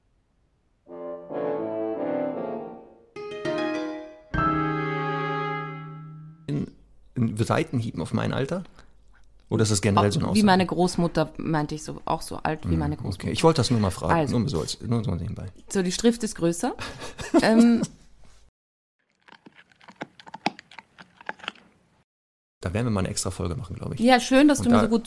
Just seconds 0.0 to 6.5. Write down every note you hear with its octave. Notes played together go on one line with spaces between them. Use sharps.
F2 D5
B2 D3 E3 F3 A3 C#4
A2 E4
F#2 B2 E3 C4 D4
D#2 A2 C#3 F3 A#3
G#4
D#5
D#4 F4 G4 D#5
G#5
B4 D6
D#3 C#4 G4 G#4 E6 G6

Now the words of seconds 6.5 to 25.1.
ein, ein Seitenhieb auf mein Alter? Oder ist das generell so eine wie Aussage? meine Großmutter meinte ich so, auch so alt wie meine Großmutter. Okay, ich wollte das nur mal fragen. Also. Nur so, als, nur so nebenbei. So, die Schrift ist größer. ähm, Da werden wir mal eine extra Folge machen, glaube ich. Ja, schön, dass Und du mir da- so gut